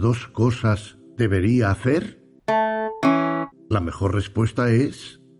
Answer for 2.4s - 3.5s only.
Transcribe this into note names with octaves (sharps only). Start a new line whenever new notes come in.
A3
E3 C#4